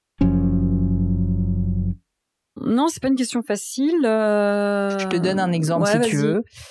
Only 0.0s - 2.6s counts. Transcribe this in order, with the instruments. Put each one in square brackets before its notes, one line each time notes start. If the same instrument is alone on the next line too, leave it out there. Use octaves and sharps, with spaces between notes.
[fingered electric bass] F#1 F#2 F3 C#4